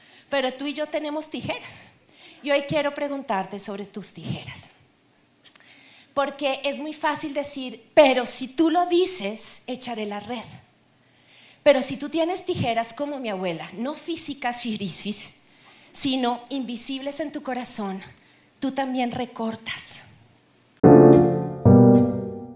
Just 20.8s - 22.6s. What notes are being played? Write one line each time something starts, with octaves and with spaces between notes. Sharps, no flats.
C#3 F3 A3 D4 F#4
B2 G3 A#3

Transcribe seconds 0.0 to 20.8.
Pero tú y yo tenemos tijeras. Y hoy quiero preguntarte sobre tus tijeras. Porque es muy fácil decir, pero si tú lo dices, echaré la red. Pero si tú tienes tijeras como mi abuela, no físicas firisfis, sino invisibles en tu corazón, tú también recortas.